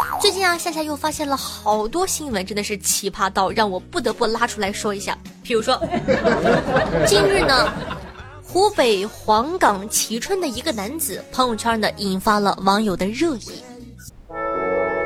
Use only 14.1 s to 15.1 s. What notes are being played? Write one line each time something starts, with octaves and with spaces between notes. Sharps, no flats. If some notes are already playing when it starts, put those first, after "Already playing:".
E3 A4 C#5
F#2
E3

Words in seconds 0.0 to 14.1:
最近啊，夏夏又发现了好多新闻，真的是奇葩到让我不得不拉出来说一下。比如说，近日呢，湖北黄冈蕲春的一个男子朋友圈呢引发了网友的热议。